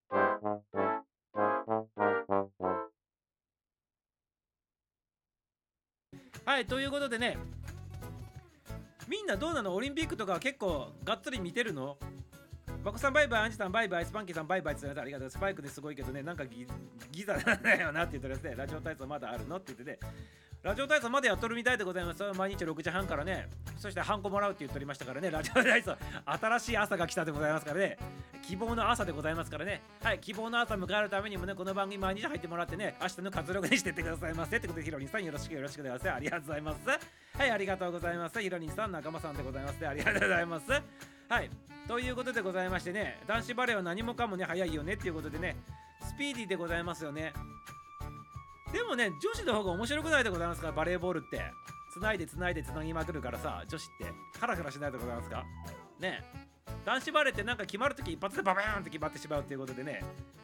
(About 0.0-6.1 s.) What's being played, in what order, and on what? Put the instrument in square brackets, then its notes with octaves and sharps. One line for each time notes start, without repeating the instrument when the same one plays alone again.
[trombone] G2 [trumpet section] G#3 B3 E4 G4 C5
[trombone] G#2
[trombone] G2 [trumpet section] A3 C#4 E4 A4
[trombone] G#2 [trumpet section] A#3 C#4 E4 G#4 C5
[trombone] A2
[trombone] G#2 [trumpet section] A#3 D4 G4 A#4
[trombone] G2
[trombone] F#2 [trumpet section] E4 A4 C5